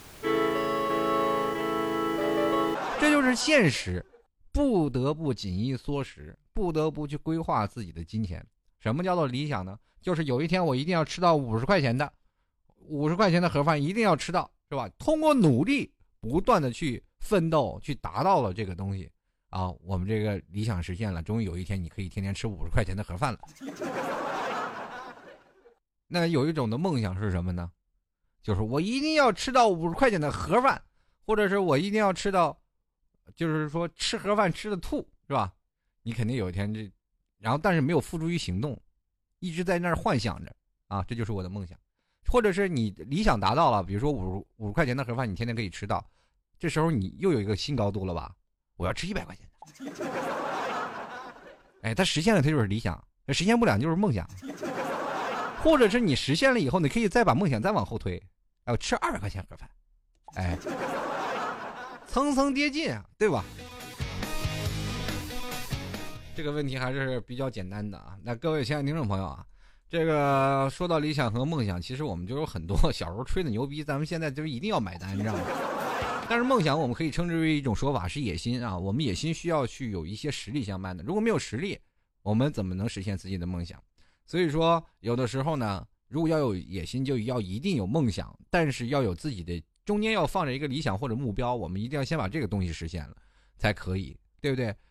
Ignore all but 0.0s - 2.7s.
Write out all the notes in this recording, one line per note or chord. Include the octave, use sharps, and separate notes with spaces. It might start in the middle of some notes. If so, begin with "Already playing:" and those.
C#3 E3 A3 E4 A4
C#5
C#3 E3 A3 E4
C#3 E3 A3 E4
C#3 E3 A3 E4 D5
D5
C#5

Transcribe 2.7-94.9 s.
这就是现实，不得不紧衣缩食，不得不去规划自己的金钱。什么叫做理想呢？就是有一天我一定要吃到五十块钱的，五十块钱的盒饭一定要吃到，是吧？通过努力不断的去奋斗，去达到了这个东西啊，我们这个理想实现了，终于有一天你可以天天吃五十块钱的盒饭了。那有一种的梦想是什么呢？就是我一定要吃到五十块钱的盒饭，或者是我一定要吃到，就是说吃盒饭吃的吐，是吧？你肯定有一天这。然后，但是没有付诸于行动，一直在那儿幻想着啊，这就是我的梦想，或者是你理想达到了，比如说五五块钱的盒饭，你天天可以吃到，这时候你又有一个新高度了吧？我要吃一百块钱的，哎，它实现了，它就是理想；实现不了，就是梦想。或者是你实现了以后，你可以再把梦想再往后推，哎，吃二百块钱盒饭，哎，层层跌进，对吧？这个问题还是比较简单的啊。那各位亲爱的听众朋友啊，这个说到理想和梦想，其实我们就有很多 小时候吹的牛逼，咱们现在就是一定要买单，你知道吗？但是梦想我们可以称之为一种说法，是野心啊。我们野心需要去有一些实力相伴的，如果没有实力，我们怎么能实现自己的梦想？所以说，有的时候呢，如果要有野心，就要一定有梦想，但是要有自己的中间要放着一个理想或者目标，我们一定要先把这个东西实现了才可以，对不对？